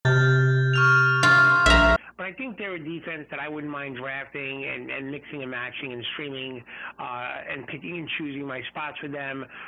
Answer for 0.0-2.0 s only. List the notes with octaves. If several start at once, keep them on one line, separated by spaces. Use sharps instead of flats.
C3 F6 G6 A6
C#6 F6 F7
F4 C7
A#1 E5 A#5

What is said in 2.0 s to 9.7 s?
but I think they're a defense that I wouldn't mind drafting and, and mixing and matching and streaming uh, and picking and choosing my spots for them.